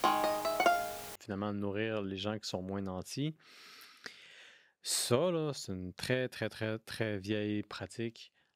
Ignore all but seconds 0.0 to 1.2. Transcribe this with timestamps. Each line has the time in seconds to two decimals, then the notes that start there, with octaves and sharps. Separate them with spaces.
0.04 D#3 G#3
0.24 D#5
0.45 E5
0.60 F#5
0.66 F5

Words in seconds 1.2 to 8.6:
finalement nourrir les gens qui sont moins nantis. Ça, c'est une très, très, très, très vieille pratique.